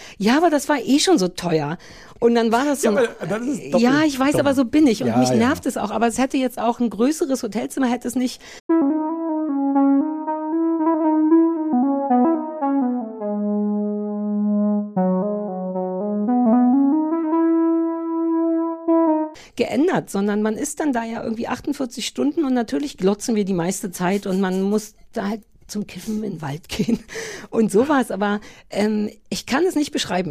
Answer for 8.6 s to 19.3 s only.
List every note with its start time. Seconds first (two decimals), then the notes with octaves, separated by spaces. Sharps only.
8.69 E4
8.82 C#4
8.90 D#4
9.09 E4
9.29 D#4
9.49 C#4
9.75 C#4
10.01 D#4
10.27 D#4
10.52 E4
10.79 D#4
10.86 E4
10.94 D#4
11.00 E4
11.04 D#4
11.31 E4
11.57 D#4
11.73 B3
11.83 C#4
12.10 B3
12.25 E4
12.35 D#4
12.61 C#4
12.82 B3
13.01 A3
13.20 G#3
14.96 F#3
15.22 G#3
15.48 F#3
15.74 F#3
16.01 G#3
16.28 B3
16.46 A3
16.53 B3
16.73 C#4
16.92 D#4
17.11 E4
17.23 D#4
17.32 E4
18.88 E4
19.07 D#4